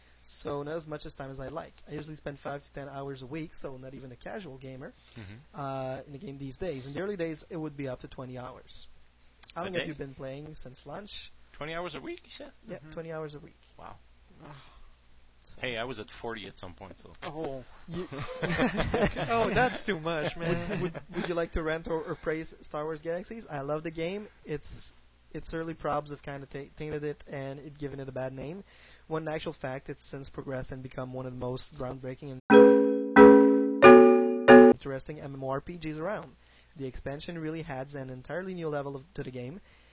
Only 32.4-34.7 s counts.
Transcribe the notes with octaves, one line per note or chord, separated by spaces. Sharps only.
A3 C#4 G#4 B4
A3 C#4 G#4 B4
B3 F#4 A4 C#5
B3 F#4 A4 C#5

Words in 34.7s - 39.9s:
interesting MMORPGs around. The expansion really adds an entirely new level of, to the game,